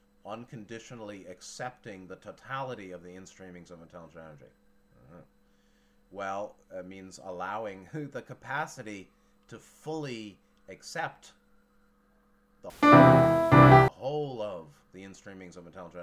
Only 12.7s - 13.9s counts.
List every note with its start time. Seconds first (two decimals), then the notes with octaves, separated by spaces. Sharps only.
12.83 D4
12.92 E1 E2 C3 E3 E4
13.52 C2 C3 E3 D4
13.62 E4
13.71 G4